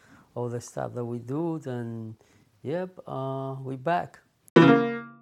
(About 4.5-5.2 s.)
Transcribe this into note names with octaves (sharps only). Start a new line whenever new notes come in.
E3
C#3
A#3